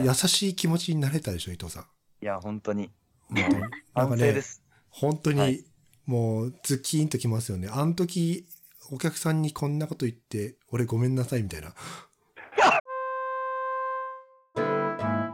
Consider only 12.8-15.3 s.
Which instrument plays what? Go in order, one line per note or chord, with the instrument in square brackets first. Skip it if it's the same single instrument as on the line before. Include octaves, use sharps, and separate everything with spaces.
[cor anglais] C5
[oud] D3 G3 B3 [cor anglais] E4
[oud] D#2 G#2 E5 [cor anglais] E4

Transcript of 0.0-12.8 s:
優しい気持ちになれたでしょ、伊藤さん。いや、本当に。本当に？なん反かね省で、す。本当にはい、もう、ズキーンときますよね。あの時、お客さんにこんなこと言って、俺ごめんなさい、みたいな。